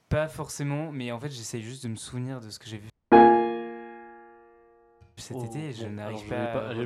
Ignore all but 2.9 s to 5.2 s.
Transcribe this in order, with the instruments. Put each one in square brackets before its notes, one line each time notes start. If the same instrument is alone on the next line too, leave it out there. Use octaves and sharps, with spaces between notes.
[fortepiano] A#3 F4 G#5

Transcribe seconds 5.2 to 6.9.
cet Oh, été et je bon, n'arrive pas, vais à.